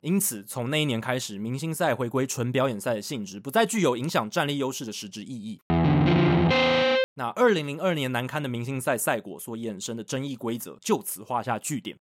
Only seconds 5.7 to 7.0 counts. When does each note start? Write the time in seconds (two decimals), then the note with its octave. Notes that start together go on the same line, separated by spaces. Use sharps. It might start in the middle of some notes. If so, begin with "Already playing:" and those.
Already playing: E2
5.84 D3
6.06 F3
6.28 E2
6.51 B3 C5